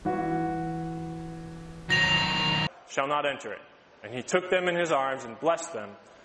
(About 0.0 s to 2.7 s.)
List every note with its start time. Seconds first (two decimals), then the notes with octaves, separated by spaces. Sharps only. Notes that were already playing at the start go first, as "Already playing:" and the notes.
0.05 E3 F#4
1.90 D#3 F#3 A#6 F7